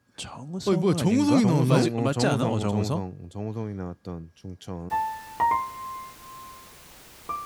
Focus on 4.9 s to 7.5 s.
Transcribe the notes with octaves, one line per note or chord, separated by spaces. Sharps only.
A5
A#5
C6
D6